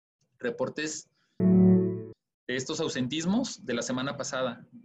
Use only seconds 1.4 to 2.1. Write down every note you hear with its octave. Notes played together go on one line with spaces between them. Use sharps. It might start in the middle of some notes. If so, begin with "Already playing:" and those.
Already playing: A2 F#3 A3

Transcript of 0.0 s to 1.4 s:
reportes